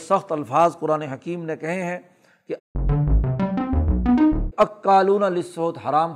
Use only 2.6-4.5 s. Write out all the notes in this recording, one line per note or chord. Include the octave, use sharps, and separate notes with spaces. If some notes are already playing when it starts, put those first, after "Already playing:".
F#1
D3
A1
C3
G3
C4
D#2
B1
B3
D#4
D#1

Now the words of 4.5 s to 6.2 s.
اکالون لسوت حرام